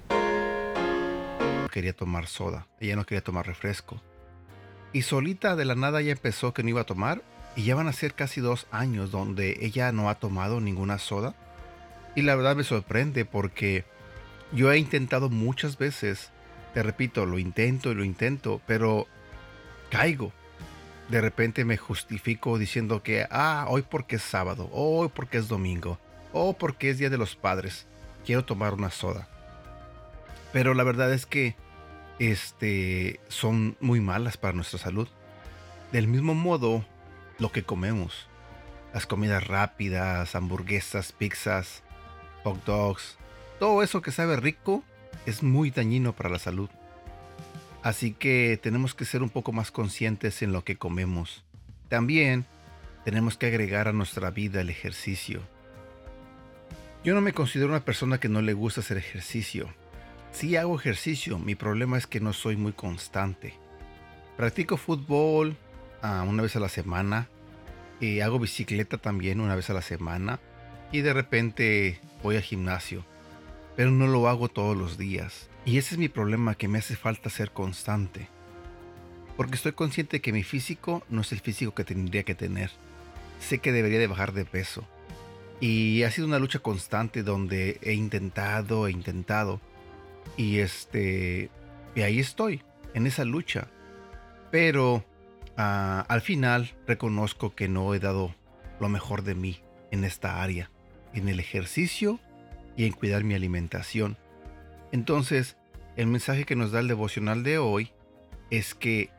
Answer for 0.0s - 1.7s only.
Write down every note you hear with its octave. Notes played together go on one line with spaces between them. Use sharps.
G#3 F4 A#4 C#5
F3 C#4 F4 G#4 C#5
C#3 A#3 C#4 F4 C#5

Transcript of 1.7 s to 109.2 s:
quería tomar soda, ella no quería tomar refresco. Y solita de la nada ya empezó que no iba a tomar y ya van a ser casi dos años donde ella no ha tomado ninguna soda. Y la verdad me sorprende porque yo he intentado muchas veces, te repito, lo intento y lo intento, pero caigo. De repente me justifico diciendo que, ah, hoy porque es sábado, hoy porque es domingo, o porque es Día de los Padres, quiero tomar una soda. Pero la verdad es que este, son muy malas para nuestra salud. Del mismo modo, lo que comemos, las comidas rápidas, hamburguesas, pizzas, hot dogs, todo eso que sabe rico es muy dañino para la salud. Así que tenemos que ser un poco más conscientes en lo que comemos. También tenemos que agregar a nuestra vida el ejercicio. Yo no me considero una persona que no le gusta hacer ejercicio. Sí hago ejercicio, mi problema es que no soy muy constante. Practico fútbol ah, una vez a la semana, y hago bicicleta también una vez a la semana y de repente voy al gimnasio, pero no lo hago todos los días. Y ese es mi problema, que me hace falta ser constante. Porque estoy consciente que mi físico no es el físico que tendría que tener. Sé que debería de bajar de peso. Y ha sido una lucha constante donde he intentado, e intentado, y este, y ahí estoy, en esa lucha. Pero ah, al final reconozco que no he dado lo mejor de mí en esta área, en el ejercicio y en cuidar mi alimentación. Entonces, el mensaje que nos da el devocional de hoy es que